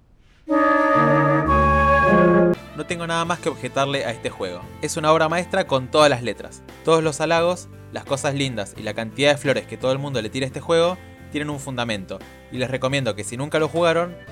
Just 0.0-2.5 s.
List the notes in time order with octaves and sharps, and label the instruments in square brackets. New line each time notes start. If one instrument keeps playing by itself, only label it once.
[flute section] D4 D#4 C#5
[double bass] D3 A#3
[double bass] D2 [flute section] C#5 G#5 C#6
[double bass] F3 G#3